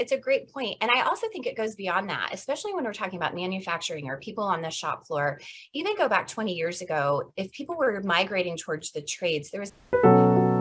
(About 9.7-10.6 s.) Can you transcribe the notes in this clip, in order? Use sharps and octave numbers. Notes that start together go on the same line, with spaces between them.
B4
B2 F#3 C#4 F#4 A4
F#4